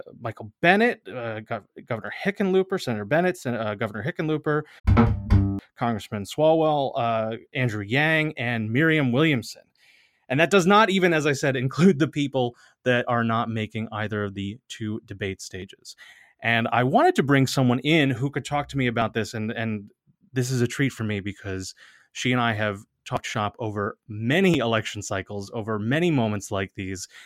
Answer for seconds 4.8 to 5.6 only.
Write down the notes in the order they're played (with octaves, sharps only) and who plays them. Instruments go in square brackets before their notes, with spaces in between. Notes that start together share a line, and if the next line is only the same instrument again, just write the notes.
[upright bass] G2
A#2
G2
G2